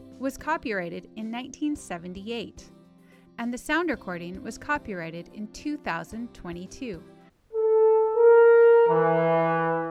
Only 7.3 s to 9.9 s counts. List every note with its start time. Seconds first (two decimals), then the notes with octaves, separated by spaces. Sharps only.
7.54 A4
8.17 A#4
8.89 E3